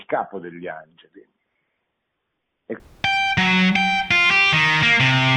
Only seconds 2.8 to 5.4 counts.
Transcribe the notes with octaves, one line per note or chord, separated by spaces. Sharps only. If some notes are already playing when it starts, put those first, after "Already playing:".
G5
F#3
G5
F4
G4
D#3
A#3
C3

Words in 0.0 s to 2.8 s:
capo degli angeli, è